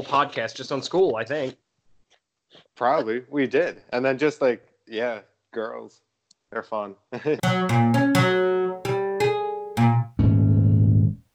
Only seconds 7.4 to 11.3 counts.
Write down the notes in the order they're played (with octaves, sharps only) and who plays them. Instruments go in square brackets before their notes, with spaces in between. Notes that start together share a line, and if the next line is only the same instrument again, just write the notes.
[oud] F#3
A#2
C#4
F#3
G3
G#4
A#2
[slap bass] D#1 G#2 A3 C#4